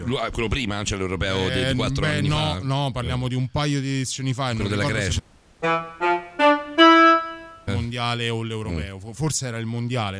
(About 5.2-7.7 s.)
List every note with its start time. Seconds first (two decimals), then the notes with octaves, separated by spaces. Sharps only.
5.63 E3
6.01 F3
6.39 D4
6.79 E4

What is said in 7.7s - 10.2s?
Mm. il mondiale o l'europeo. Fo- Forse era il mondiale,